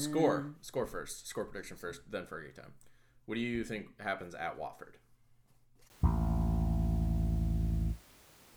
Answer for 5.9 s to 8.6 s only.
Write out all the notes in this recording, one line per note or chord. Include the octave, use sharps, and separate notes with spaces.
A1 D#2